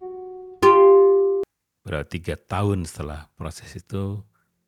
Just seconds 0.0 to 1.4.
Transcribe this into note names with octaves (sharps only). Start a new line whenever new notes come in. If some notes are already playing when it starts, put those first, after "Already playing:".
Already playing: F#4
F4 G4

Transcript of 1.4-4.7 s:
berarti tiga tahun setelah proses itu,